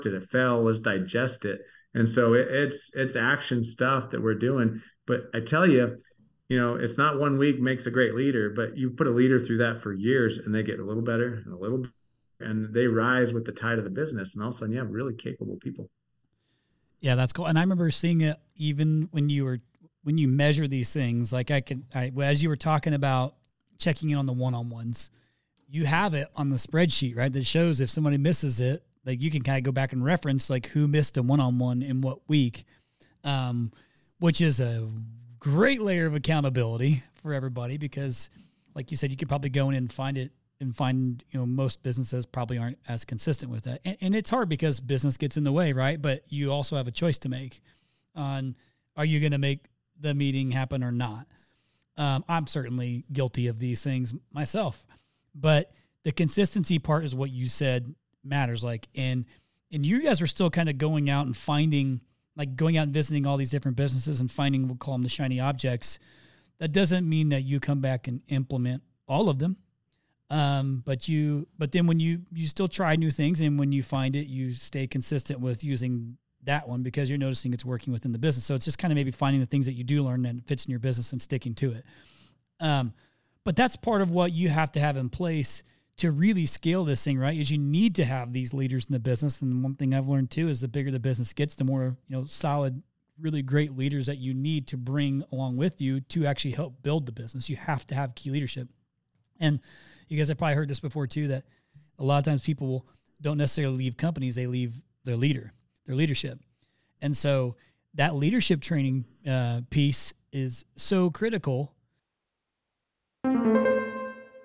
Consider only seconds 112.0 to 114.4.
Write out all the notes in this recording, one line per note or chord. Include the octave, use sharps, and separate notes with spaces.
C4
A#3
A3
C5
C5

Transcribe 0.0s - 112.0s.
Did it fail? Let's digest it. And so it, it's it's action stuff that we're doing. But I tell you, you know, it's not one week makes a great leader, but you put a leader through that for years and they get a little better and a little and they rise with the tide of the business and all of a sudden you have really capable people. Yeah that's cool. And i remember seeing it even when you were when you measure these things like i can I, as you were talking about checking in on the one-on-ones you have it on the spreadsheet right that shows if somebody misses it like you can kind of go back and reference like who missed a one-on-one in what week um, which is a great layer of accountability for everybody because like you said you could probably go in and find it and find you know most businesses probably aren't as consistent with that. And, and, it's hard because business gets in the way right? But you also have a choice to make on are you going to make the meeting happen or not? Um, i'm certainly guilty of these things myself but the consistency part is what you said matters like and and you guys are still kind of going out and finding like going out and visiting all these different businesses and finding we'll call them the shiny objects. That doesn't mean that you come back and implement all of them um, but you, but then when you you still try new things, and when you find it, you stay consistent with using that one because you're noticing it's working within the business. So it's just kind of maybe finding the things that you do learn that fits in your business and sticking to it. Um, but that's part of what you have to have in place to really scale this thing, right? Is you need to have these leaders in the business. And one thing I've learned too is the bigger the business gets, the more you know solid, really great leaders that you need to bring along with you to actually help build the business. You have to have key leadership. And you guys have probably heard this before too that a lot of times people don't necessarily leave companies, they leave their leader, their leadership. And so that leadership training uh, piece is so critical